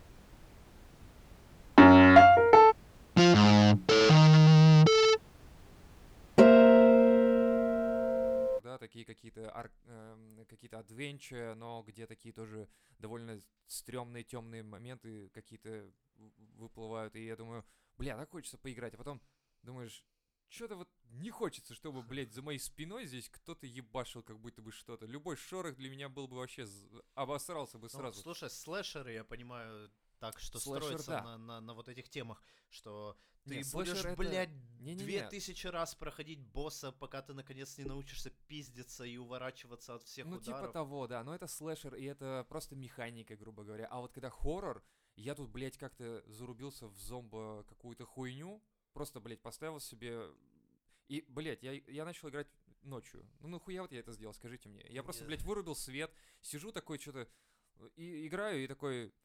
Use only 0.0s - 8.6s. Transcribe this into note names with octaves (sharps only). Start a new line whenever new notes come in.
F#2
F5
A#4
A4
F3 F4
G#2
A4 C#5
D#3
A4
A#3 A#4 C5 E5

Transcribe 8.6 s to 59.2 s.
да, такие какие-то ар- эм, какие-то адвенча, но где такие тоже довольно стрёмные темные моменты какие-то выплывают, и я думаю, бля, так хочется поиграть, а потом думаешь, что-то вот не хочется, чтобы, блядь, за моей спиной здесь кто-то ебашил, как будто бы что-то. Любой шорох для меня был бы вообще обосрался бы Ну, сразу. слушай, слэшеры, я понимаю, так что Слэшер, строятся да. на, на, на вот этих темах, что ты Не, будешь, это- блядь, Не-не-не. две тысячи раз проходить босса, пока ты наконец не научишься пиздиться и уворачиваться от всех Ну, ударов. типа того, да. Но это слэшер, и это просто механика, грубо говоря. А вот когда хоррор, я тут, блядь, как-то зарубился в зомбо какую-то хуйню. Просто, блядь, поставил себе... И, блядь, я, я начал играть ночью. Ну, нахуя вот я это сделал, скажите мне. Я просто, блядь, вырубил свет, сижу такой что-то и играю, и такой...